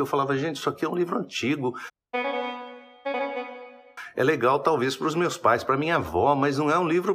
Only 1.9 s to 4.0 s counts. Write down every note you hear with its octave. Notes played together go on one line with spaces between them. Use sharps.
B3
C#4
B3
C#4
B3
C#4
B3